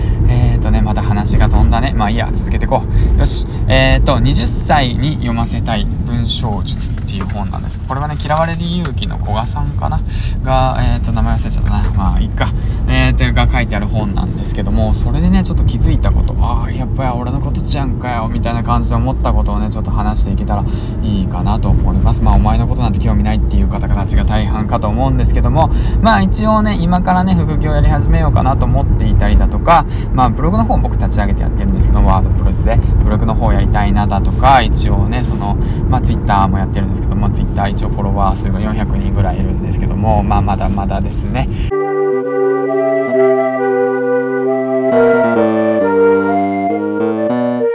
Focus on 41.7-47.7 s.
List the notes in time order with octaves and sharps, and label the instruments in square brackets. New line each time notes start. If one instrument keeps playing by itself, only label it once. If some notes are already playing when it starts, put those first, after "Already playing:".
Already playing: [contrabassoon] D3 [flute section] G4
[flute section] B4
[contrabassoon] C3
[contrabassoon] C#3 [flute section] G4
[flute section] E5
[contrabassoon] B2
[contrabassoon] C3 [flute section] G4
[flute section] B4
G4
E5
[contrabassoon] B2 [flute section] A#4
[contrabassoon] B2
A#2
[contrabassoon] A2 [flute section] D5
[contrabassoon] G2 [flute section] A#4
[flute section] F5
[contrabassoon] G#2 [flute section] A#4
[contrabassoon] A2
[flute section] D5
[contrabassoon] B2
[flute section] A#4